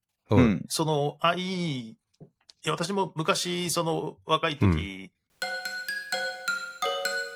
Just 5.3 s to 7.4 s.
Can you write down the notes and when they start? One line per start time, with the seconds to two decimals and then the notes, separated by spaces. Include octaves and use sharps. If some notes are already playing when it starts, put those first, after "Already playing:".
5.42 C5 F#5 F#6
5.65 F#6
5.89 G#6
6.12 C5 F#5 F#6
6.48 F6
6.82 A#4 C#5 F#5 D#6
7.05 F#6